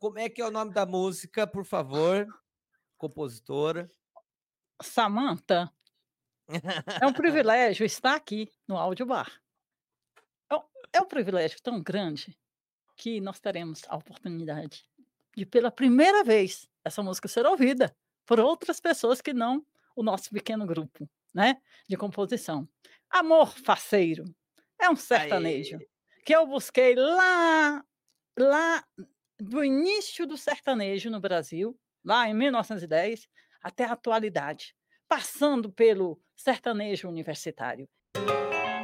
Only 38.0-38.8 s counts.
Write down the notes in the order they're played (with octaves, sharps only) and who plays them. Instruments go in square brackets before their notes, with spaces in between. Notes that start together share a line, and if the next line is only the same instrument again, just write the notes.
[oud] G3 C4 [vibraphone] G#4 C6
[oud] C4 C#4 [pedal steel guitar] G4 F5 D#6
[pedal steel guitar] E4 [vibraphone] E5 F#5 G#5
[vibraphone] A3 [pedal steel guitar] C#5 F#5 C6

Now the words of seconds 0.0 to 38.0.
Como é que é o nome da música, por favor? Compositora. Samantha. É um privilégio estar aqui no Áudio Bar. É, é um privilégio tão grande que nós teremos a oportunidade de, pela primeira vez, essa música ser ouvida por outras pessoas que não o nosso pequeno grupo, né, de composição. Amor Faceiro é um sertanejo Aê. que eu busquei lá, lá do início do sertanejo no Brasil, lá em 1910, até a atualidade, passando pelo sertanejo universitário.